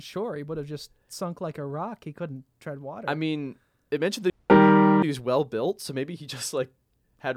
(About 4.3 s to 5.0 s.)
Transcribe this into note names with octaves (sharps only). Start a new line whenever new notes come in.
D#3 G3 G4 A#4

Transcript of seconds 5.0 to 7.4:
he was well built, so maybe he just like had